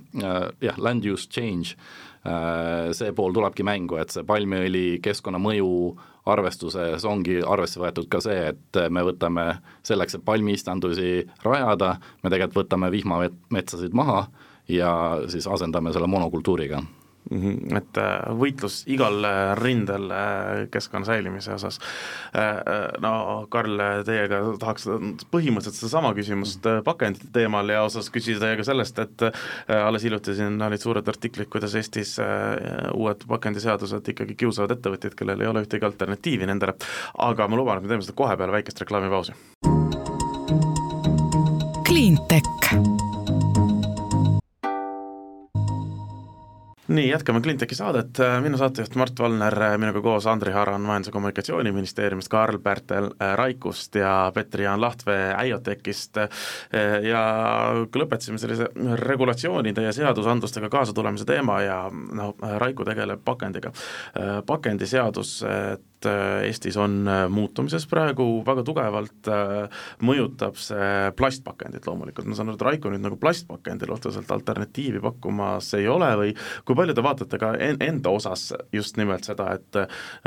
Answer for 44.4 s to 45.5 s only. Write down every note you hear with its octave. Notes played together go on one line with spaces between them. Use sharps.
D4 G4 B4 E5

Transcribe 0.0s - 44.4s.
jah, land use change, see pool tulebki mängu, et see palmiõli keskkonnamõju arvestuses ongi arvesse võetud ka see, et me võtame selleks, et palmiistandusi rajada, me tegelikult võtame vihmametsasid maha ja siis asendame selle monokultuuriga. Et äh, võitlus igal äh, rindel äh, keskkonna säilimise osas. no Karl, teiega tahaks põhimõtteliselt sedasama küsimust pakendite teemal ja osas küsida teiega sellest, et alles hiljuti siin olid suured artiklid, kuidas Eestis uued pakendiseadused ikkagi kiusavad ettevõtjaid, kellel ei ole ühtegi alternatiivi nendele, aga ma luban, et me teeme seda kohe peale väikest reklaamipausi. Cleantech